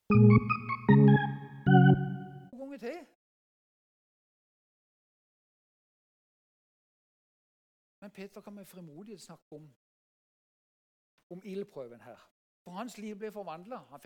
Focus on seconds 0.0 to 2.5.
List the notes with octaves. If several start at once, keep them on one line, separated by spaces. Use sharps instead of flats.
A#2 G#3 D#6
C#6
D#6
C#6
C#3 G#3 A#5
G#5
C#3 F#3 F#5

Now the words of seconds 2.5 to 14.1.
ganger til. Men Peter kan med fremodighet snakke om, om ildprøven her. For hans liv ble forvandla.